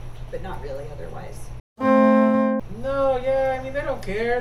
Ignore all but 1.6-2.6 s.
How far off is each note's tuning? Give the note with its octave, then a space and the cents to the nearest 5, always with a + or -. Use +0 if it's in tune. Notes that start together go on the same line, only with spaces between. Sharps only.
A3 +0 C4 +15